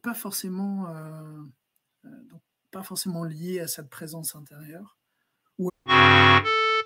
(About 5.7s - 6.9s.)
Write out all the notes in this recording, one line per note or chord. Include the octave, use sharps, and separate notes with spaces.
G2 C#3 C4 F#4 C#6
A4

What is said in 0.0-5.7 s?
pas forcément pas forcément lié à cette présence intérieure. Ou